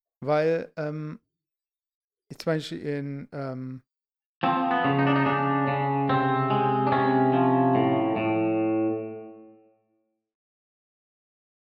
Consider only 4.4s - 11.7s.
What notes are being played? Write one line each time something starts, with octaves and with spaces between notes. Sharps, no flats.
F3 C4
B3
C#3
D#4
D4
D#4
C#3 D4
C#3
C3 C4
G#3
D4
C3 C#4
F3
A2
A2